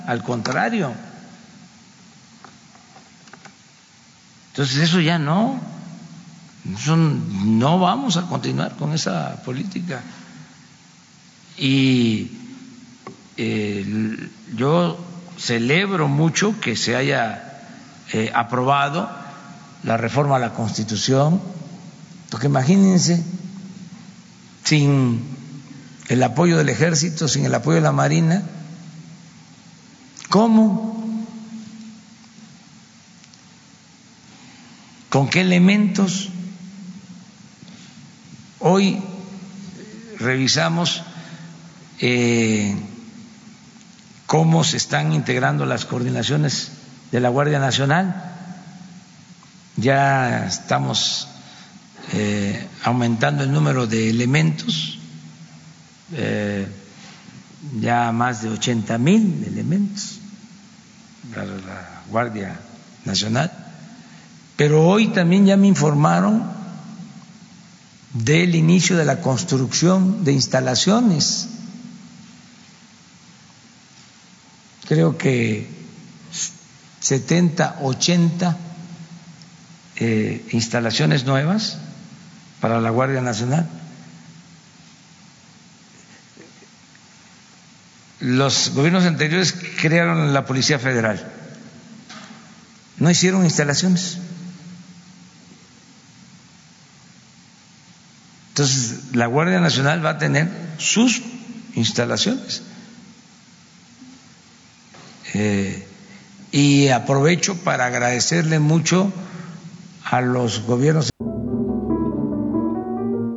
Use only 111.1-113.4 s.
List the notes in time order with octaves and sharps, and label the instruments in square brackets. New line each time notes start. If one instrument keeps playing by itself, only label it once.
[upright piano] C#2
E5
B2
G4
C#2
C#2 F#4
C#2
E4
C#2
D4
C#2
A#2 D4
A#2
E4
A#2
F#4
A#1
A#2 G4
A#2 A#4